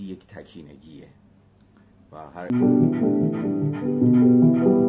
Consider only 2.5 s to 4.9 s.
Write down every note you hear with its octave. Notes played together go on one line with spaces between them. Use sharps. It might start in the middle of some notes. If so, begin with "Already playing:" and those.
Already playing: B2
G3 D4 G4
E3
A3 D4 G4
E3
G3 D4
D3
B3 G4
B2
B3 G4
E3
G3 B3